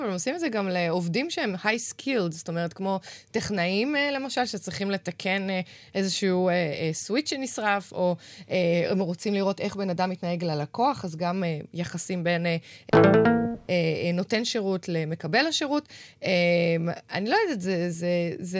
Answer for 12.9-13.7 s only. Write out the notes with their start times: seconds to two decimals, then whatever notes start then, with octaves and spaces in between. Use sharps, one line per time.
12.93 A1 A2 E3 A3
13.04 G3
13.14 A3
13.25 A#3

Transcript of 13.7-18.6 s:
נותן שירות למקבל השירות. אני לא יודעת, זה, זה, זה